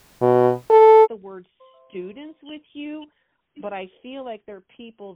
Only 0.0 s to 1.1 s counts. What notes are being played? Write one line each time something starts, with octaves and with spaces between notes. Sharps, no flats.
B2
A4